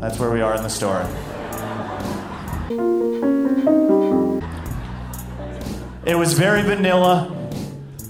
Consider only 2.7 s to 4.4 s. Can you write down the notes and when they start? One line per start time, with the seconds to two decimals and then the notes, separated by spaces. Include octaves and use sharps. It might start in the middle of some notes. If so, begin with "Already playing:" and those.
Already playing: A#3
2.78 F4
3.00 A#3
3.22 C#4
3.45 C4
3.67 D#4
3.89 G3
4.11 F2